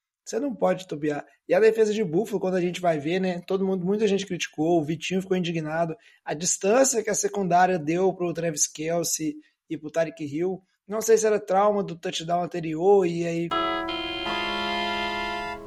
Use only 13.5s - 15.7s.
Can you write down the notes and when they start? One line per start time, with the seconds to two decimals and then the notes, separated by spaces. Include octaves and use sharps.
13.51 F#3 E4 G#4
13.89 F4
14.25 G#3 C#5 F5 A5 B5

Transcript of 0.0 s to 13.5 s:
você não pode tobiar. E a defesa de Buffalo, quando a gente vai ver, né? Todo mundo, muita gente criticou, o Vitinho ficou indignado. A distância que a secundária deu para o Travis Kelsey e para o Tarek Hill não sei se era trauma do touchdown anterior e aí